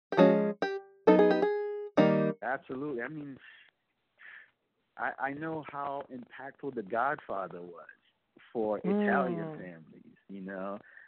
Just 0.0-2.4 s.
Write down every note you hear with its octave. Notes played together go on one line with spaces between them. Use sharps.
G4
F3 G#3 C#4 F#4
G4
F#3 B3 D#4 A4
G#4
G4
G#4
D#3 G3 A#3 D#4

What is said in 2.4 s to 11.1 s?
Absolutely. I mean i i know how impactful the godfather was for italian Mm. families you know